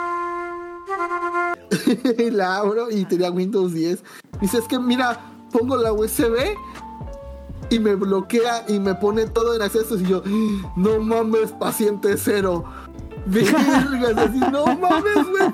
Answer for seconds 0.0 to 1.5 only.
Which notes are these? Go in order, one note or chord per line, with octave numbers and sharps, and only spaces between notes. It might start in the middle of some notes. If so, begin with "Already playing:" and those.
Already playing: F4
G4
F4
F4
F4
F4